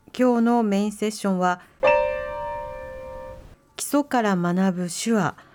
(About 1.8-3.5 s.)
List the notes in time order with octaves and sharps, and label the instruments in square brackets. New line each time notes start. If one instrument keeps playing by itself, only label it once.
[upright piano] C5 D5 A#5 E7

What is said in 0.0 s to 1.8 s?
今日のメインセッションは